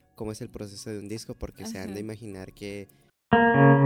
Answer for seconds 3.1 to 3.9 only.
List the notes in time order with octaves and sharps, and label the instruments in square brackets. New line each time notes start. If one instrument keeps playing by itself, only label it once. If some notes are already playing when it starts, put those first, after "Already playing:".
[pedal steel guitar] A#3
C#3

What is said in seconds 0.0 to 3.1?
cómo es el proceso de un disco porque se han de imaginar que